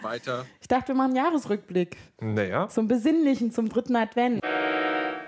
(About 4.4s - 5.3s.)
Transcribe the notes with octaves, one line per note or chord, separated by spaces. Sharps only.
D3 E3 F#3 A#3 D#4